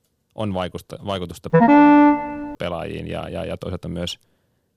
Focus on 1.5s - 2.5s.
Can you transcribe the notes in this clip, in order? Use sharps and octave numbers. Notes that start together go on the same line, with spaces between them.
E3
A#3
D4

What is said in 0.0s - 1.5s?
on vaikutusta, vaikutusta